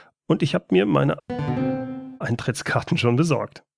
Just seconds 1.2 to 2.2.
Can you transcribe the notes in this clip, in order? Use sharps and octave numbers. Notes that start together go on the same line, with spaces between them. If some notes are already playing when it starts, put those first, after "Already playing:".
B3
D3
B2
C4